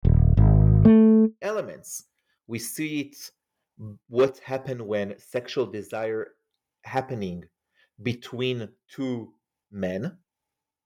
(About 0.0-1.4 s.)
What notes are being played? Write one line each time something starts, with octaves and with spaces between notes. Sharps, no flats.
D#1
G#1
A3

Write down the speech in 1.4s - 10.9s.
elements. We see it what happened when sexual desire happening between two men.